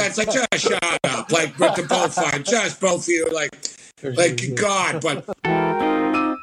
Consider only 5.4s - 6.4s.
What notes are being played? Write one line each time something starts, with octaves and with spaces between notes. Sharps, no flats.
E3 G#3 F#4 A4 A#4 G5
C4 D#4 F4 D#5
D6 E6 D#7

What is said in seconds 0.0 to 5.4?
Yeah, it's like just shut up, like with the bullfight, just both of you, like, like God. But